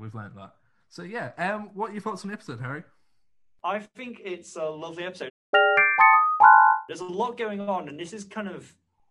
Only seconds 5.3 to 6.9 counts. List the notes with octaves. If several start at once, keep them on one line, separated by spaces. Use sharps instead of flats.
G#4 D5 G5 F6 A#6 F7
D6 G6 A6 C7 D7
G5 A5 C6 D#6 A6 C#7
D#6
G#5 A5 B5 C6 F6 F#6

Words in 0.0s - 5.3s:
We've learned that. So yeah, um, what are your thoughts on the episode, Harry? I think it's a lovely episode.